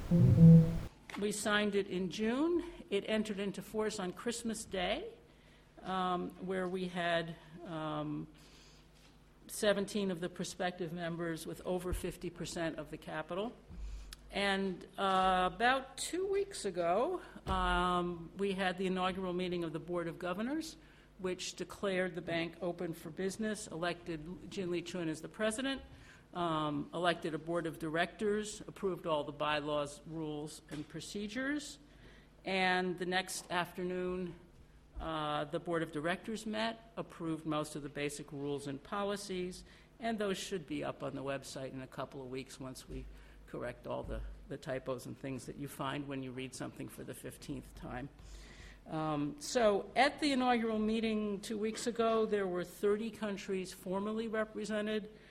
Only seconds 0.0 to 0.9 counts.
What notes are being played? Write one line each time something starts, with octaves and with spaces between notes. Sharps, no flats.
F3
B2
G2
E3